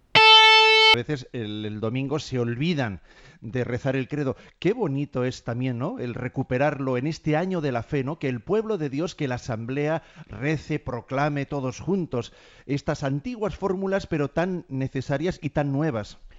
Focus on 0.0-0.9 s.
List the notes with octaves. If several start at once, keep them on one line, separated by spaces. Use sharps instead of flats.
A4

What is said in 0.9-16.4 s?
veces el, domingo se olvidan de rezar el credo. Qué bonito es también, ¿no? El recuperarlo en este año de la fe, ¿no? Que el pueblo de Dios, que la asamblea rece, proclame todos juntos estas antiguas fórmulas, pero tan necesarias y tan nuevas.